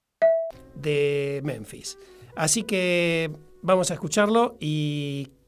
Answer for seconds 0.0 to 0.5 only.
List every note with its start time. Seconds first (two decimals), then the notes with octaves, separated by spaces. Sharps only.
0.22 E5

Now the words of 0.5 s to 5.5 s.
de Memphis. Así que Vamos a escucharlo y